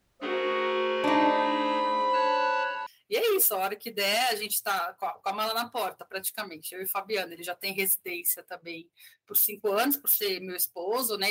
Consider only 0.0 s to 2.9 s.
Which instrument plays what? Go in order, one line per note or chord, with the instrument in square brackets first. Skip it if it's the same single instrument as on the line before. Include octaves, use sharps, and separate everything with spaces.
[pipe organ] A3 G#4 [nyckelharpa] F#4 A#4 [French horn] C5
[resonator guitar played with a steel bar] D4 D#4 [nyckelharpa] B5
[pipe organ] C#5 A5 F#6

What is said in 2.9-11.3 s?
E é isso, a hora que der, a gente está com, a mala na porta, praticamente. Eu e o Fabiano, ele já tem residência também por cinco anos, por ser meu esposo, né?